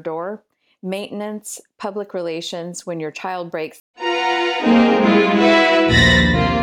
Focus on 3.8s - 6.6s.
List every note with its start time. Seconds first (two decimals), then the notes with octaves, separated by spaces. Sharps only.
4.01 F4 B4 F#5 A#5
4.63 G3 A#3 C4 D#4 G#4 A#4
4.99 G3 G#3 E4 F4
5.36 E4 F#4 B4 E5
5.90 A#1 D#2 C5 B5 A6 A#6
6.32 C3 A#3 F4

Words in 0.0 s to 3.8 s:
door, maintenance, public relations when your child breaks